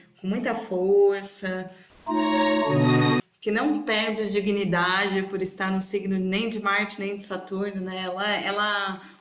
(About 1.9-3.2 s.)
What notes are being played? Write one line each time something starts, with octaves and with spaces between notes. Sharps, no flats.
A3 D#4 F4 C#5 A#5
B2 D3 D4 F#4 D#6 A#6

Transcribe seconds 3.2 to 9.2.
que não perde dignidade por estar no signo nem de Marte nem de Saturno, né? Ela, ela